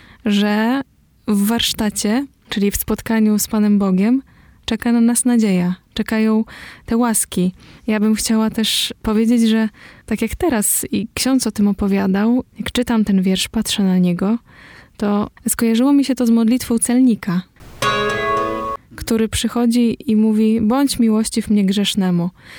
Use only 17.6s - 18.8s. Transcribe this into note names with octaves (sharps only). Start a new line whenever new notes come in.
G#3 C#5
A2
B3